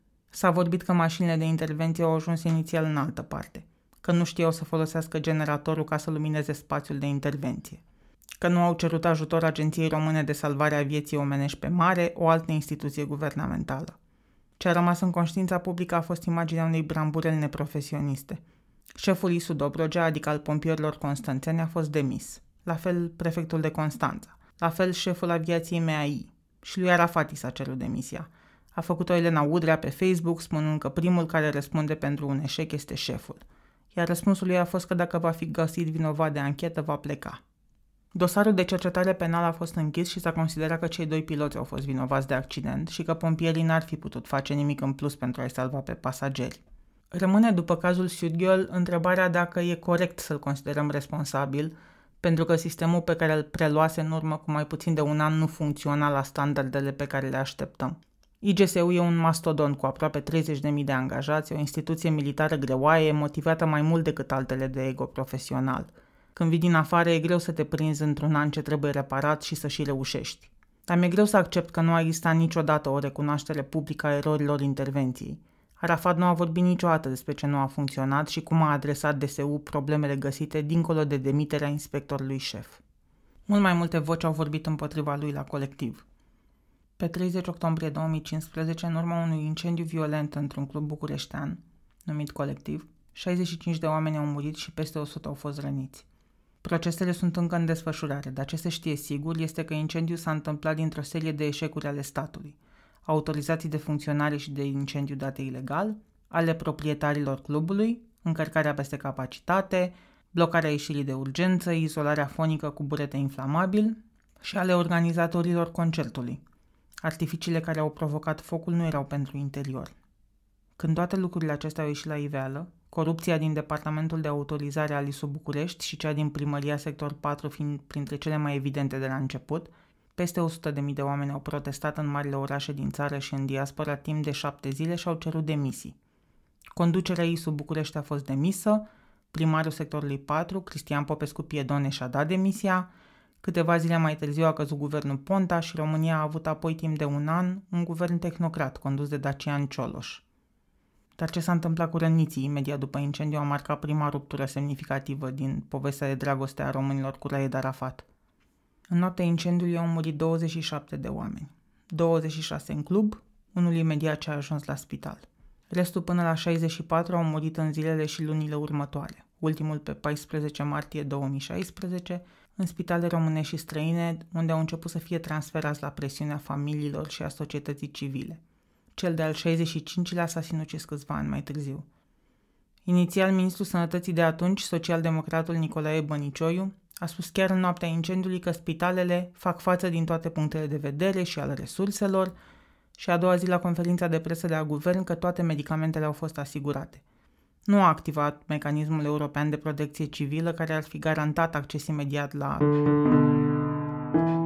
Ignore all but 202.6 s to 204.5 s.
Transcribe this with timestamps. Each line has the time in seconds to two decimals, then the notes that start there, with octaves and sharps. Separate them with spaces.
202.61 D3
202.86 D3
203.05 B2
203.12 D3
204.14 E3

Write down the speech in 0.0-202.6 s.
S-a vorbit că mașinile de intervenție au ajuns inițial în altă parte, că nu știau să folosească generatorul ca să lumineze spațiul de intervenție, că nu au cerut ajutor Agenției Române de Salvare a Vieții Omenești pe Mare, o altă instituție guvernamentală. Ce a rămas în conștiința publică a fost imaginea unei brambureli neprofesioniste. Șeful Isu Dobrogea, adică al pompierilor constanțeni, a fost demis. La fel prefectul de Constanța. La fel șeful aviației MAI. Și lui Arafati s-a cerut demisia. A făcut-o Elena Udrea pe Facebook, spunând că primul care răspunde pentru un eșec este șeful. Iar răspunsul lui a fost că dacă va fi găsit vinovat de anchetă, va pleca. Dosarul de cercetare penală a fost închis și s-a considerat că cei doi piloți au fost vinovați de accident și că pompierii n-ar fi putut face nimic în plus pentru a-i salva pe pasageri. Rămâne după cazul Sudghiol întrebarea dacă e corect să-l considerăm responsabil, pentru că sistemul pe care îl preluase în urmă cu mai puțin de un an nu funcționa la standardele pe care le așteptăm. IGSU e un mastodon cu aproape 30.000 de angajați, o instituție militară greoaie, motivată mai mult decât altele de ego profesional– când vii din afară, e greu să te prinzi într-un an ce trebuie reparat și să și reușești. Dar mi-e greu să accept că nu a existat niciodată o recunoaștere publică a erorilor intervenției. Arafat nu a vorbit niciodată despre ce nu a funcționat și cum a adresat DSU problemele găsite dincolo de demiterea inspectorului șef. Mult mai multe voci au vorbit împotriva lui la colectiv. Pe 30 octombrie 2015, în urma unui incendiu violent într-un club bucureștean, numit Colectiv, 65 de oameni au murit și peste 100 au fost răniți. Procesele sunt încă în desfășurare, dar ce se știe sigur este că incendiul s-a întâmplat dintr-o serie de eșecuri ale statului. Autorizații de funcționare și de incendiu date ilegal, ale proprietarilor clubului, încărcarea peste capacitate, blocarea ieșirii de urgență, izolarea fonică cu burete inflamabil și ale organizatorilor concertului. Artificiile care au provocat focul nu erau pentru interior. Când toate lucrurile acestea au ieșit la iveală, corupția din Departamentul de Autorizare al ISU București și cea din Primăria Sector 4 fiind printre cele mai evidente de la început, peste 100.000 de oameni au protestat în marile orașe din țară și în diaspora timp de șapte zile și au cerut demisii. Conducerea ISU București a fost demisă, primarul sectorului 4, Cristian Popescu Piedone, și-a dat demisia, câteva zile mai târziu a căzut guvernul Ponta și România a avut apoi timp de un an un guvern tehnocrat condus de Dacian Cioloș. Dar ce s-a întâmplat cu răniții imediat după incendiu a marcat prima ruptură semnificativă din povestea de dragoste a românilor cu Raed Arafat. În noaptea incendiului au murit 27 de oameni. 26 în club, unul imediat ce a ajuns la spital. Restul până la 64 au murit în zilele și lunile următoare, ultimul pe 14 martie 2016, în spitale românești și străine, unde au început să fie transferați la presiunea familiilor și a societății civile– cel de-al 65-lea s-a sinucis câțiva ani mai târziu. Inițial, ministrul sănătății de atunci, socialdemocratul Nicolae Bănicioiu, a spus chiar în noaptea incendiului că spitalele fac față din toate punctele de vedere și al resurselor și a doua zi la conferința de presă de la guvern că toate medicamentele au fost asigurate. Nu a activat mecanismul european de protecție civilă care ar fi garantat acces imediat la